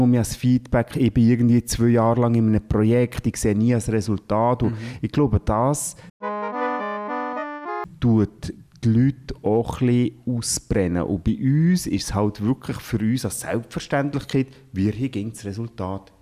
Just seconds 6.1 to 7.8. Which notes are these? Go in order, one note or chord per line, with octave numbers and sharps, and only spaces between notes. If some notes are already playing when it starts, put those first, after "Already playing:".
G#3 B4
A#4
B3 D4
B4
G#3 D5
B3 D4
D4 D#5
F4 G#4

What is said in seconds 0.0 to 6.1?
um mich als Feedback, ich bin irgendwie zwei Jahre lang in einem Projekt, ich sehe nie ein Resultat. Und ich glaube, das